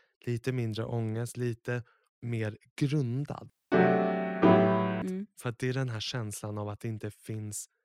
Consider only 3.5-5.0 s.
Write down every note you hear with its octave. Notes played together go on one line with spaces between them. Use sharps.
C3 F#3 A3 D4 F#4
A2 F#3 B3 E4 G4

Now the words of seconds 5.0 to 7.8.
Mm. För att det är den här känslan av att det inte finns